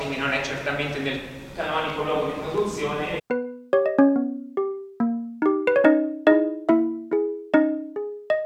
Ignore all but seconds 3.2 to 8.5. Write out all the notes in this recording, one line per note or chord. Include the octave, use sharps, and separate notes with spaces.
B3 B4
G4 C#5
D#5
C#4 C#5
B3
G4
A#3
D#4 G4
B4
C#5
C#4 D#4 D#5
D#4 E4 G#4 D#5
A#3 E4 E5
E4 G#4
C#4 D#4 D#5
G#4
D#5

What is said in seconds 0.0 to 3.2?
quindi non è certamente nel canonico luogo di produzione,